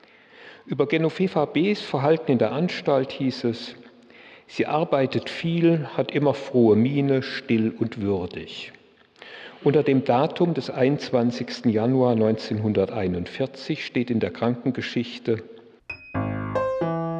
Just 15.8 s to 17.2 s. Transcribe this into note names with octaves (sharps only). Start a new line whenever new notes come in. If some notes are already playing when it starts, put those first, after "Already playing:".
D#7
G#1
C5
E3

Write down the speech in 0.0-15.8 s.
Über Genoveva B.'s Verhalten in der Anstalt hieß es, Sie arbeitet viel, hat immer frohe Miene, still und würdig. Unter dem Datum des 21. Januar 1941 steht in der Krankengeschichte,